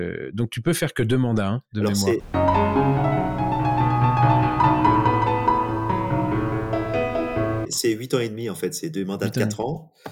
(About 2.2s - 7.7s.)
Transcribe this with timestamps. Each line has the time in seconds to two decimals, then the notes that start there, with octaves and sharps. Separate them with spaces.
2.34 F#2 D#5
2.48 B5
2.54 G#3 A5
2.76 C#3 G#5
2.96 B1 F#5
3.04 E5
3.12 F#5
3.18 F#3
3.38 B1 G#5
3.52 A5
3.59 B1
3.65 G#5
3.78 B2 A5
3.90 G#5
4.01 B2 A5
4.17 G#5
4.22 B1
4.29 A5
4.42 B2 G#5
4.60 B5
4.64 B1 A5
4.85 A2 B5
5.05 B3 B5
5.22 B5
5.26 B3 A5
5.47 A2 B5
5.68 A2
5.89 F#3 B5
6.10 B1
6.31 A2
6.52 A2
6.73 E4
6.94 B3
7.15 E4
7.36 A2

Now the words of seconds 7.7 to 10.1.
c'est huit ans et demi en fait, c'est deux mandats de ans quatre ans,